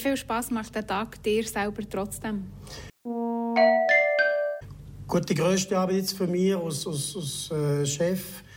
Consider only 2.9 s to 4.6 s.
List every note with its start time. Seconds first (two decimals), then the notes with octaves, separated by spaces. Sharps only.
3.06 A#3
3.56 E5 F#5
3.89 D5 A6 C7
4.19 G6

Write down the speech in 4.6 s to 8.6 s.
Gut, die grösste Arbeit jetzt für mich als, als, als äh, Chef